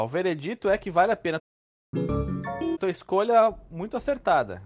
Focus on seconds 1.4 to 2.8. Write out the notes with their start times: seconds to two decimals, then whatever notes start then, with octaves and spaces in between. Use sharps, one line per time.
1.93 B2 D3 F3 C#4 G#4 B4
2.09 C#2 G#2 C#3 A4 D5 D6
2.28 C#3 F#3
2.44 C#5 F5 A#5 C#6 A6
2.61 E4 F#4